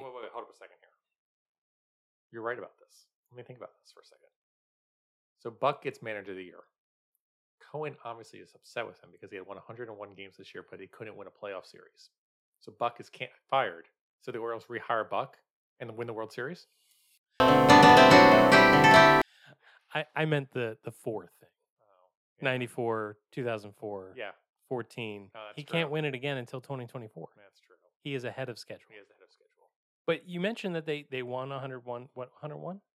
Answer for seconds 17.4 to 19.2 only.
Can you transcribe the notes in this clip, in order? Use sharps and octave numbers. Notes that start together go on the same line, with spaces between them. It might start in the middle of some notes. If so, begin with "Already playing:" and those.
Already playing: B2 A3 C4
D3
G3 B3 D4
B3 D4
B2
C4 E4
F#3 D4 F#4
A3
G3 E4 G4
D3
A4
A3 E4 G4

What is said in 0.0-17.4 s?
wait, wait, wait, hold up a second here. You're right about this. Let me think about this for a second. So Buck gets manager of the year. Cohen obviously is upset with him because he had won 101 games this year, but he couldn't win a playoff series. So Buck is can't fired. So the Orioles rehire Buck and win the World Series.